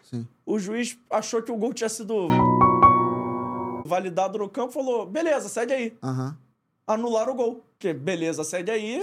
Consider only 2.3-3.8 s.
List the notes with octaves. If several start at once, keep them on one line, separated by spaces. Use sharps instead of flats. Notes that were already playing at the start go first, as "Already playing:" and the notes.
Already playing: B2 F#3 B3 D#4 A#5
B5
C#6
C#6